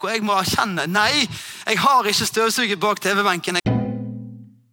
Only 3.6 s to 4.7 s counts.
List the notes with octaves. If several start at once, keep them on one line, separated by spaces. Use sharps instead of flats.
A#2 G#3 B3 C4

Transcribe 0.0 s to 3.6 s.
Og jeg må erkjenne nei, jeg har ikke støvsuget bak TV-benken.